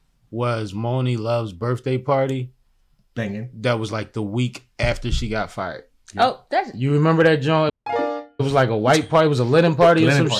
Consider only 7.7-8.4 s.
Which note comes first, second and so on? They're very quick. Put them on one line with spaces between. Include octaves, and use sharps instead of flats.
G#5 F5 A#4 D5 D4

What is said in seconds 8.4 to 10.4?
It was like a white party. It was a linen party or some party.